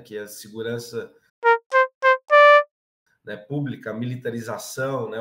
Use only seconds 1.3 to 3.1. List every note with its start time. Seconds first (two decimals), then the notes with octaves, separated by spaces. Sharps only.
1.45 A#4
1.74 C5
2.04 C5
2.32 D5